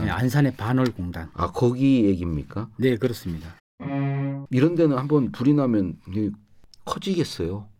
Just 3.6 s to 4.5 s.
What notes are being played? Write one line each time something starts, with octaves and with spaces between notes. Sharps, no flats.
C#3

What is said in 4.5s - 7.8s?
이런 데는 한번 불이 나면 커지겠어요